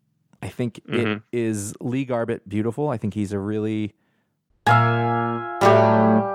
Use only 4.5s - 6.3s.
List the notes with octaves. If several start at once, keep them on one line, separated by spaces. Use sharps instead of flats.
A#2 E5 F5 G#5
A2 F#3 G3 A3 G4